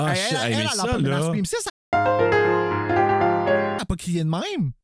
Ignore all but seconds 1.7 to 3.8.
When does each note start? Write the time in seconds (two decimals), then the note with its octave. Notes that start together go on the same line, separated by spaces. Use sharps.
1.93 G#2 F5
2.06 C5
2.19 F3 A#4
2.32 G#4
2.45 F3
2.71 G#2
2.89 F4
2.96 G#3 G4
3.09 G4
3.21 F3 F5
3.46 G#3 C#5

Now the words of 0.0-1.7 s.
Ah, elle, elle, elle, mais elle, ça, en peut- mais dans là- Scream 6, ça